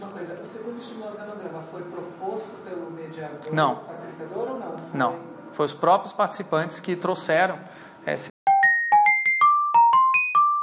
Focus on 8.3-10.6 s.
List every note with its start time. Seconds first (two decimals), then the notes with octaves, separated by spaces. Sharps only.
8.47 G5
8.63 A#6
8.92 G#5
9.06 C7
9.26 C7
9.41 D6
9.74 A#5
9.93 C6
10.14 D#7
10.35 D6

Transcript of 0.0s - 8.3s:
uma coisa, o segundo estímulo organograma foi proposto pelo mediador não. facilitador ou não? Foi... Não, foi os próprios participantes que trouxeram essa